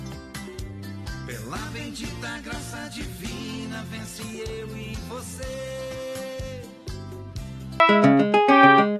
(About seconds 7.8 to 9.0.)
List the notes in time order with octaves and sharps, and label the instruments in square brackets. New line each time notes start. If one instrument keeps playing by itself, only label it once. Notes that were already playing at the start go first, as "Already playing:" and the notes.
Already playing: [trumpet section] E4 E5
[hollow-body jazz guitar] G#3
C#3
G#3
G#4
[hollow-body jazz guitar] C#4 [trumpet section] G4 G5
[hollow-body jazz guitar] C#3
G#3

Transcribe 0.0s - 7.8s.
Pela bendita graça divina, vence eu e você.